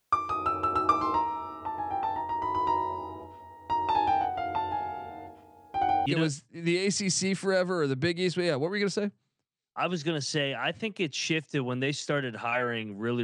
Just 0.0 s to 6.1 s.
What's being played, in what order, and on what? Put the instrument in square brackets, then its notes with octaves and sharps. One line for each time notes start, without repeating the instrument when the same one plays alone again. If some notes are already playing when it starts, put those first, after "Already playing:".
[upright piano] D6
D#6
E6
E6
E6
D6
C6
A#5
A5
G#5
G5
A5
A#5
A#5
B5
B5
A#5
A#5
A5
G#5
G5
F#5
F5
A5
G#5
G5
F#5
G5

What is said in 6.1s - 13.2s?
you it know, was the ACC forever or the Big East. Yeah, what were you going to say? I was going to say I think it shifted when they started hiring really